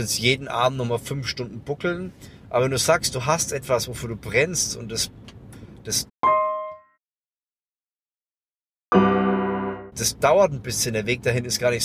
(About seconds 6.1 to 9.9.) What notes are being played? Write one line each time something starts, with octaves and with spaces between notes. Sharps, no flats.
D#5 C6
C2 G2 F#4 B4 D6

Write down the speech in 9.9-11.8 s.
das dauert ein bisschen, der Weg dahin ist gar nicht